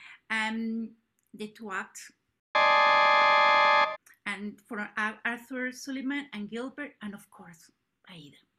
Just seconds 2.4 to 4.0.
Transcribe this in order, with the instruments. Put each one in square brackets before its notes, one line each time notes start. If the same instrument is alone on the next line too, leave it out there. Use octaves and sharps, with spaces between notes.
[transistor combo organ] D5 D#5 G#5 A5 C6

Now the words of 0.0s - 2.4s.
and the two acts,